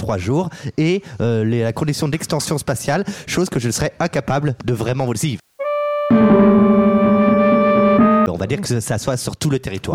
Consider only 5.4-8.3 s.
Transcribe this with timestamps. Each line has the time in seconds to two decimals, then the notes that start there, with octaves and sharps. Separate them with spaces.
5.59 C#5
5.63 D5
6.10 A3 D5
6.20 G#3
6.30 G3
6.39 G#3
6.57 G#3
7.04 G#3
7.28 A3
7.52 A3
7.75 G#3
7.98 A3 D#5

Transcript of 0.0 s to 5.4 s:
trois jours, et euh, les- la condition d'extension spatiale, chose que je serais incapable de vraiment dire.